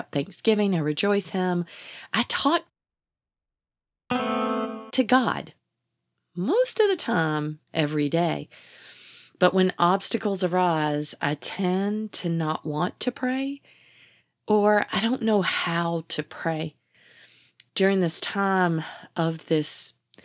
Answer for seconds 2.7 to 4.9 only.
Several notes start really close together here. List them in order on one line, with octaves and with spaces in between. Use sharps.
B3 C4 A3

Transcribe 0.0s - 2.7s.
up thanksgiving. I rejoice Him. I talk